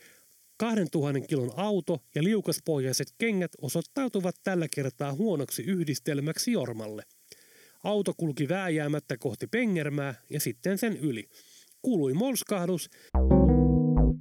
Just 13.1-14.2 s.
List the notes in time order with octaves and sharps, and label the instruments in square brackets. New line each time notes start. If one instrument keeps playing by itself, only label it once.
[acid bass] C2
[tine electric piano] C#2 F#3 C4
D#3 B3
[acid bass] A1